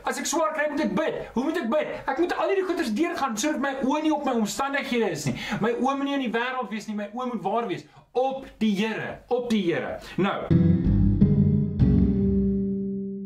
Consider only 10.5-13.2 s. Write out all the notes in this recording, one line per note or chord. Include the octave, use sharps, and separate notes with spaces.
F#2 C3 E3
G#1 G2
F#2 D3 G3 G#3
C2 F#2 A#2 C#3
G3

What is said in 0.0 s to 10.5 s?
As ek swaar kry, moet ek bid. Hoe moet ek bid? Ek moet al hierdie goeders deurgaan sodat my oë nie op my omstandighede is nie. My oë moet nie in die wêreld wees nie, my oë moet waar wees op die Here, op die Here. Nou,